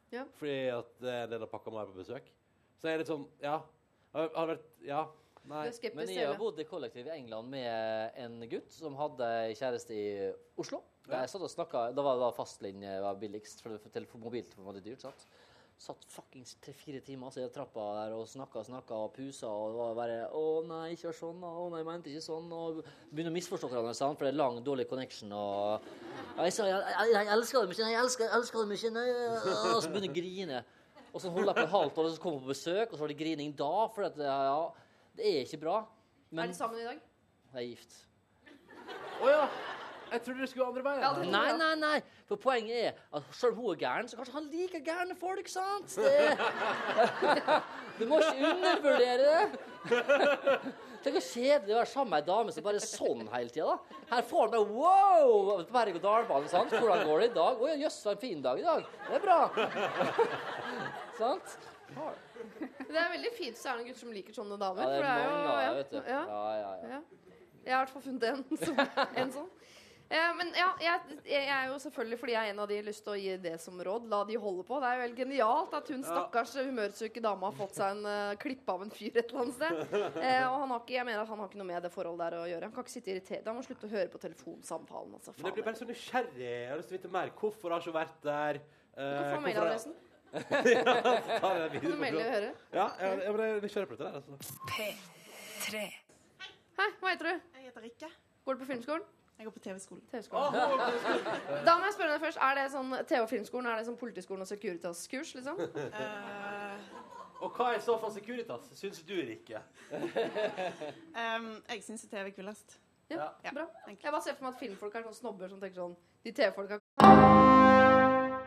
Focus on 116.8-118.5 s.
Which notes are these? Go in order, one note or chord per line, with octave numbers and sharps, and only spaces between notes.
D#2 G#2 C3 G#3 C4 G4